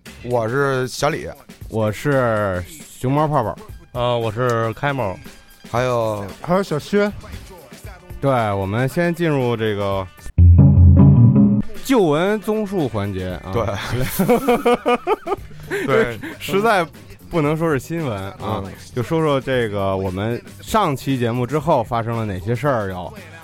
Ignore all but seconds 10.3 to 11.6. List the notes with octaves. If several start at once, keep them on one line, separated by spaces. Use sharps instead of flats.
F2
C#3 G3 C#4
F2
C#3 G3 C#4
A#2
G#3 C#4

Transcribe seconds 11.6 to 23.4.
旧闻综述环节啊。对， 对，实在不能说是新闻啊，嗯就说说这个我们上期节目之后发生了哪些事儿有。